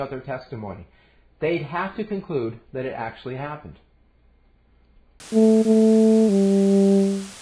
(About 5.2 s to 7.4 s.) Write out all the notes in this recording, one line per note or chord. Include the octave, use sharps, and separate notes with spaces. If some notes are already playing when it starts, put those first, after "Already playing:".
A3
A3
G3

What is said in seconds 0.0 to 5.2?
out their testimony. They'd have to conclude that it actually happened.